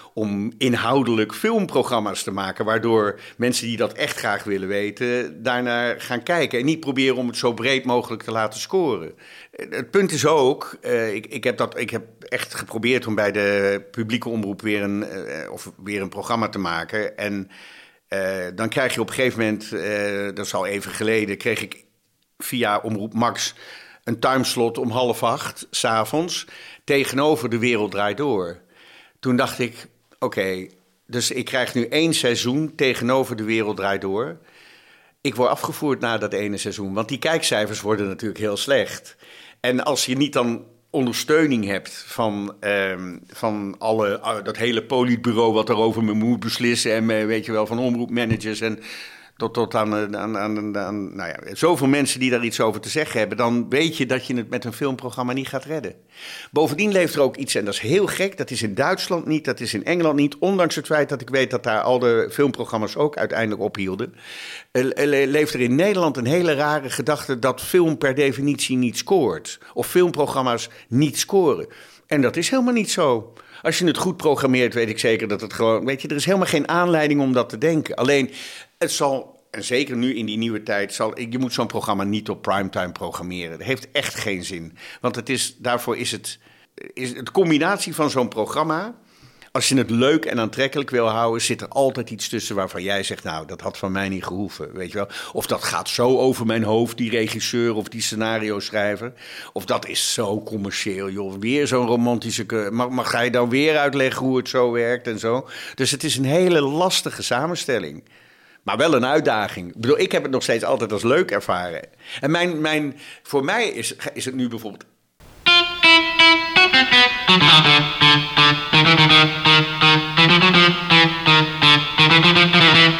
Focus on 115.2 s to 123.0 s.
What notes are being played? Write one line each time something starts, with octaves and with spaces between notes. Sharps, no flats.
F4
E4
E4
F#4
C4
B3
F#3
D3
E3
D#3
D3
D3
D3
D#3
E3
D#3
D#3
D#3
D#3
E3
F3
F#3
F3
E3
D#3
D3
D#3
E3
F3
F3
F3
E3
D#3
E3